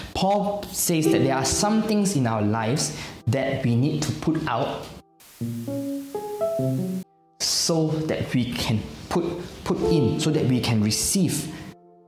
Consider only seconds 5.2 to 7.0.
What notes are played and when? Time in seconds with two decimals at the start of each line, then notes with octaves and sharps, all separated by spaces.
5.41 A#2
5.68 C#4
6.15 G#4
6.41 E5
6.59 C3
6.78 F#3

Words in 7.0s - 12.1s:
so that we can put put in so that we can receive